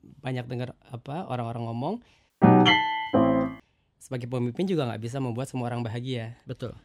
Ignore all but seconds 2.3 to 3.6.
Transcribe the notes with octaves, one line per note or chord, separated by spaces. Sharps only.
B2 F#3 D#4 G4
A5 B6 C7 F#7 G7
A1 C4 E4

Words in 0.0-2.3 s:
banyak dengar apa orang-orang ngomong